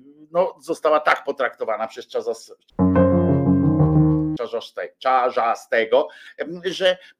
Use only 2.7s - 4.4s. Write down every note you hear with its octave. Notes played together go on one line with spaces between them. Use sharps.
F#2
F#2 C5
F3
C#3
F#2
D#3
D#2
D#3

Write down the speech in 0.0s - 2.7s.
no, została tak potraktowana przez